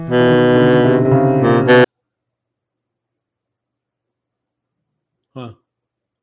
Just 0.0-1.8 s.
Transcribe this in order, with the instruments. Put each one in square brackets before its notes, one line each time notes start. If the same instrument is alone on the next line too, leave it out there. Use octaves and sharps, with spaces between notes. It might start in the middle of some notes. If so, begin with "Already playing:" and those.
Already playing: [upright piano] E3
[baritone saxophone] B2
[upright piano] E3
D#3
D3
C3
C3
C#3
[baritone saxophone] A#2
B2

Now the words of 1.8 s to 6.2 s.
huh.